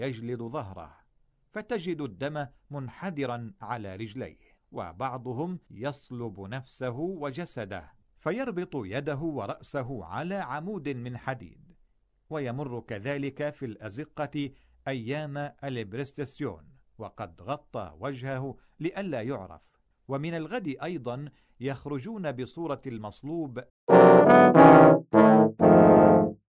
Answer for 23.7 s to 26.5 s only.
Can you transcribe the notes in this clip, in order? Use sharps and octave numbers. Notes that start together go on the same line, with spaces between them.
C3 F3 F#3 D4 A4 A#4
G#2 D3 F#3 B3 E4
C3 D#3 E3 C#4
A2 D#3
A#1 F2 G#2 D#3 F3 A3